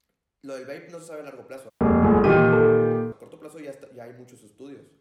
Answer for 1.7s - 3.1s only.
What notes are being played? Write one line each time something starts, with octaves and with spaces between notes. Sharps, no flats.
F1 G#3 A#3
G1 G#3 A3 G#4
A#2 D#3 E3 D#4 G4 D#7
A4